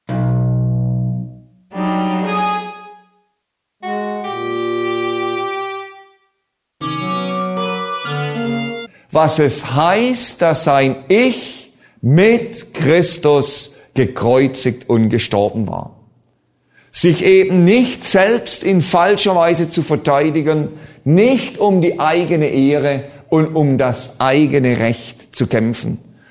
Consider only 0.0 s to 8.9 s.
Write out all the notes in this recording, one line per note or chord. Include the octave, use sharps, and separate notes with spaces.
B1
F#3 G3 D4 D#4
G#4 G#5 D#6
G#3 F#4
A#2 G4
C3 D#3 C#4 D6
F#3
B3
A#4 B4 C#5
D3 B3 F6
C#3 A#3 F5